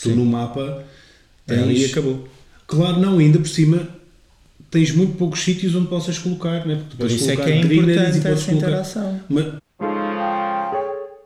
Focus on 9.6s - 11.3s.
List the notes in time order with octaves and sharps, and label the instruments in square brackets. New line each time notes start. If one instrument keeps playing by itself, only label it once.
[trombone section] C#3 F3 [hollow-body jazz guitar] G#3 G#4 A4 [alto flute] D#4
[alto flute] G5
[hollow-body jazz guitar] G#4 A4 C#5